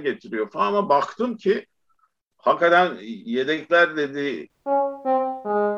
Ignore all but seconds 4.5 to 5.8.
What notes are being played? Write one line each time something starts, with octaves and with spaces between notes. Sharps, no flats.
C#4
C4
G#3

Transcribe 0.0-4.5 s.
getiriyor falan ama baktım ki hakikaten yedekler dedi